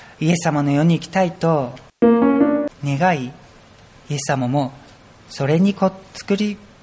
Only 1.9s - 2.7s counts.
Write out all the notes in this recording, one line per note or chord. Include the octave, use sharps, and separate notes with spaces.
A#3
C#4
D4